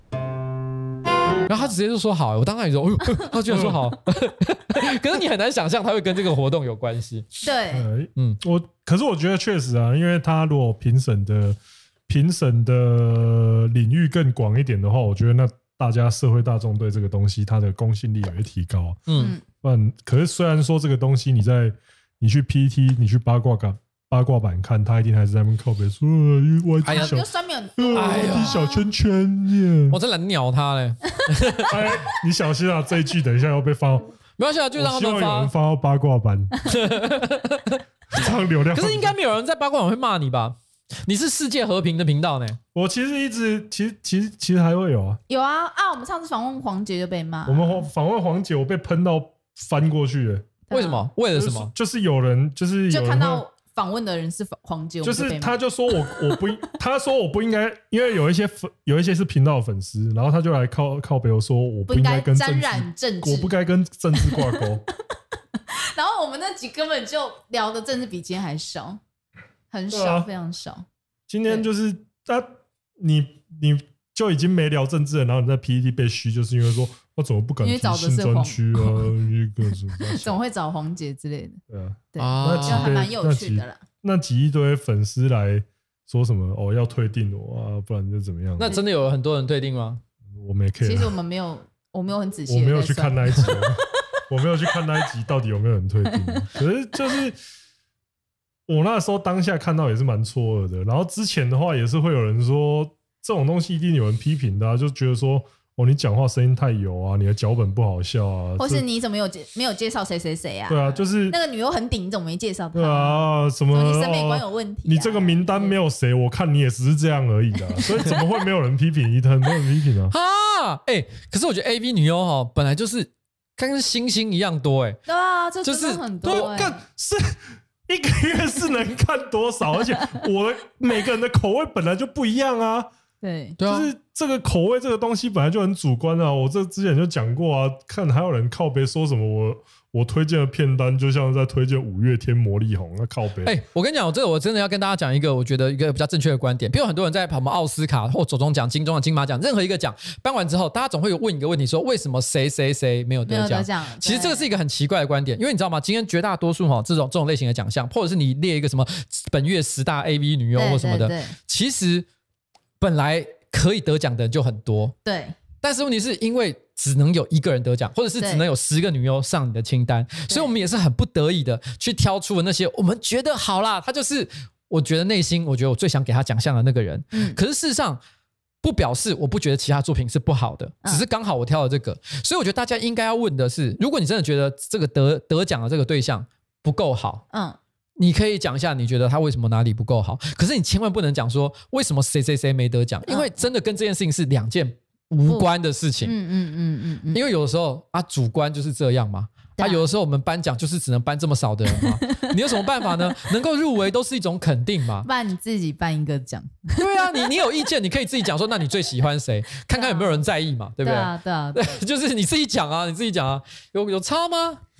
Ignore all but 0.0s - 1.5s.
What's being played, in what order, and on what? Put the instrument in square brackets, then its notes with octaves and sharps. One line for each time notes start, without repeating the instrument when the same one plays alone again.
[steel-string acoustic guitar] C3
[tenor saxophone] F4 [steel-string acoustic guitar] G4 B4
[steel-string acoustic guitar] E2 F#4